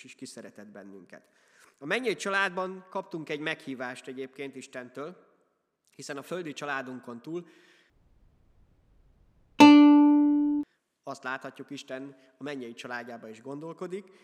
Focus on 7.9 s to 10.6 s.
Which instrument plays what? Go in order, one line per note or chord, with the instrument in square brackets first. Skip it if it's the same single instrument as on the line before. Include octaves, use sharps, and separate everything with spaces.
[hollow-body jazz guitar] D4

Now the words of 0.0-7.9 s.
is kiszeretett bennünket. A mennyei családban kaptunk egy meghívást egyébként Istentől, hiszen a földi családunkon túl